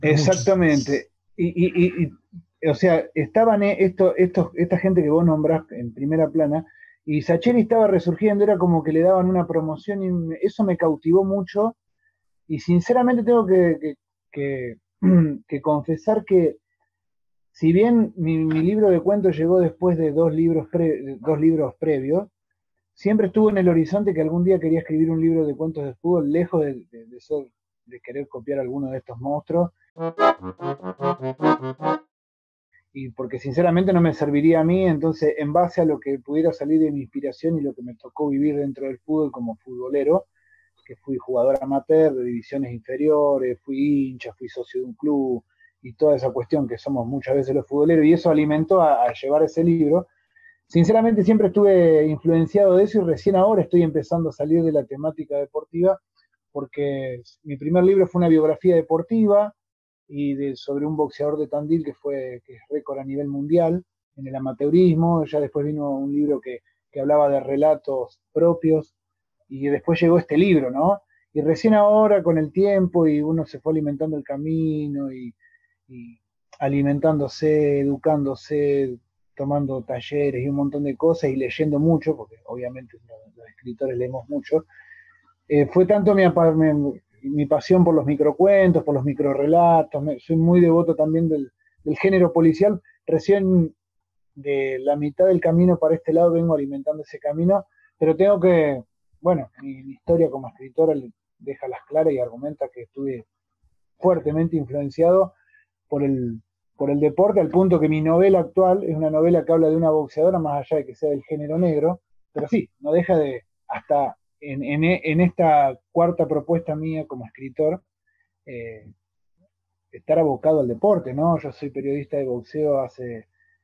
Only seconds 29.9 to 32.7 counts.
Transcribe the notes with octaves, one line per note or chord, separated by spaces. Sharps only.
E3
G3 C4 E4 G#4
F#2
C#3 F3
F#2
C#3 F3
C3
D#3 F#3 B3 D#4
C3
D#3 F#3 B3 D#4